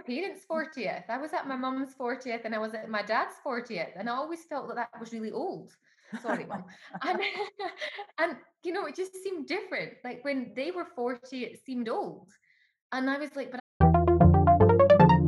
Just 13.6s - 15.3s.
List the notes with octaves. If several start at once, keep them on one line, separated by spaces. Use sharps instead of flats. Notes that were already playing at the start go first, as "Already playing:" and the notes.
E2 E3 G4
F4
F4
F2 D3 F3 F4
G4
F4
G2 F3 A4
A#4
C#5
D5
E2 D3 F3 A5
A#5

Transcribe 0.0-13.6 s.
parents' 40th. I was at my mum's 40th and I was at my dad's 40th. And I always felt that that was really old. Sorry, mum. And, and, you know, it just seemed different. Like when they were 40, it seemed old. And I was like, but